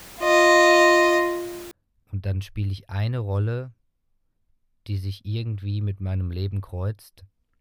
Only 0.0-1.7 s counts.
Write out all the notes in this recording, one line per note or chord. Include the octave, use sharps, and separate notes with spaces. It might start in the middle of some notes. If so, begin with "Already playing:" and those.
F4 D#5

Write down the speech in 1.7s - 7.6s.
und dann spiele ich eine Rolle, die sich irgendwie mit meinem Leben kreuzt